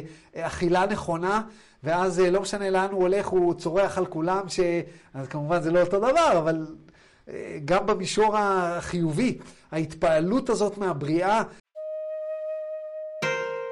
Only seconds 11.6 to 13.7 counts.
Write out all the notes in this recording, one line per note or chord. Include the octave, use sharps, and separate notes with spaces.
D#5
A#4 C5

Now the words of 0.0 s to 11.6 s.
לאכילה נכונה, ואז לא משנה לאן הוא הולך, הוא צורח על כולם, ש... אז כמובן זה לא אותו דבר, אבל גם במישור החיובי, ההתפעלות הזאת מהבריאה